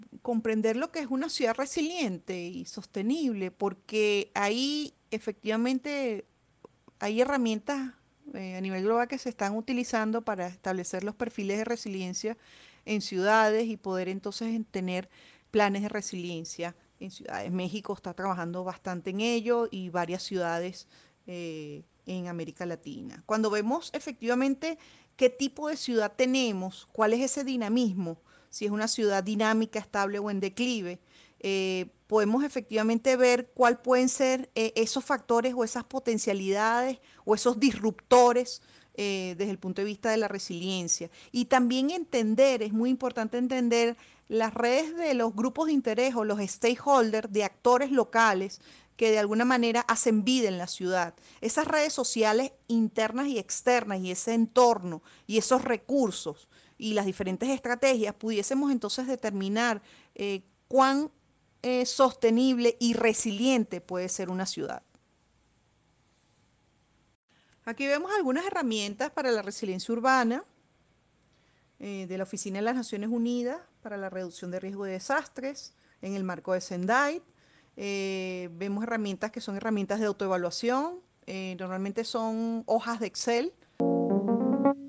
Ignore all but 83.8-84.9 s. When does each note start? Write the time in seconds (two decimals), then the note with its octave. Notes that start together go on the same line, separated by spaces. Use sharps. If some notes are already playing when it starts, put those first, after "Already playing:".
Already playing: F3 A#3 C#4
84.10 G3
84.16 G#3
84.28 A#3
84.40 C4
84.53 C#4
84.65 C#4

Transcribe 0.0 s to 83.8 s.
comprender lo que es una ciudad resiliente y sostenible, porque ahí efectivamente hay herramientas eh, a nivel global que se están utilizando para establecer los perfiles de resiliencia en ciudades y poder entonces tener planes de resiliencia en ciudades. México está trabajando bastante en ello y varias ciudades eh, en América Latina. Cuando vemos efectivamente qué tipo de ciudad tenemos, cuál es ese dinamismo, si es una ciudad dinámica, estable o en declive, eh, podemos efectivamente ver cuál pueden ser eh, esos factores o esas potencialidades o esos disruptores eh, desde el punto de vista de la resiliencia. Y también entender, es muy importante entender las redes de los grupos de interés o los stakeholders de actores locales que de alguna manera hacen vida en la ciudad. Esas redes sociales internas y externas y ese entorno y esos recursos y las diferentes estrategias, pudiésemos entonces determinar eh, cuán eh, sostenible y resiliente puede ser una ciudad. Aquí vemos algunas herramientas para la resiliencia urbana eh, de la Oficina de las Naciones Unidas para la reducción de riesgo de desastres en el marco de Sendai. Eh, vemos herramientas que son herramientas de autoevaluación, normalmente son hojas de Excel